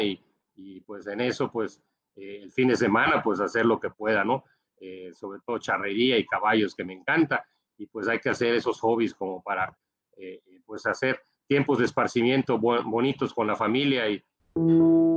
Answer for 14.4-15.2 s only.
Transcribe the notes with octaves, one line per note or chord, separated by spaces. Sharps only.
E3
E4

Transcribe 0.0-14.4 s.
Y, y pues en eso, pues eh, el fin de semana, pues hacer lo que pueda, ¿no? Eh, sobre todo charrería y caballos, que me encanta, y pues hay que hacer esos hobbies como para, eh, pues hacer tiempos de esparcimiento bonitos con la familia y,